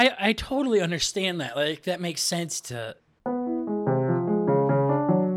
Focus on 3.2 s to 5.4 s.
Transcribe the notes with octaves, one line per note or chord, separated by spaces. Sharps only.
B3
E4
G#3
C3
F3
G#3
C#3
C#3
D4
F#3